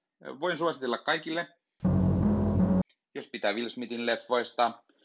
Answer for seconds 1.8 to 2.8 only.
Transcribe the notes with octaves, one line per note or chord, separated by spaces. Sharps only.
G#1 F#2 C#3 F#3
G#3
F#3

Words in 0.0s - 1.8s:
Voin suositella kaikille,